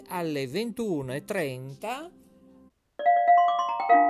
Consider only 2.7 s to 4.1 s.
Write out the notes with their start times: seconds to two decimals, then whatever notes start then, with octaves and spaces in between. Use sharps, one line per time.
2.99 D5
3.06 F5
3.16 D5
3.28 F5
3.37 C6
3.48 D6
3.59 C6
3.69 A#5
3.80 G5
3.89 D4 F4 A#4 F5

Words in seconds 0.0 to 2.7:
alle 21.30